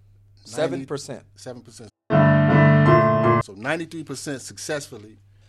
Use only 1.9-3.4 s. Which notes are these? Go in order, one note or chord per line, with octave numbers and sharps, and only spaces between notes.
G2 D3 A3
G2 D3 A3
A#2 A3 C6
A#2 C6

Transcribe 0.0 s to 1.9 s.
seven percent. Seven percent.